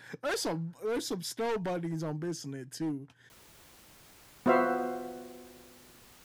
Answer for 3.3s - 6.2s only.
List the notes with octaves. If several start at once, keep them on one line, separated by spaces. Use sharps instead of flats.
B3 F4 F#4 C5 E5 F5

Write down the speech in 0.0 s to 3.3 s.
there's some there's some snow bunnies on Bissonnet too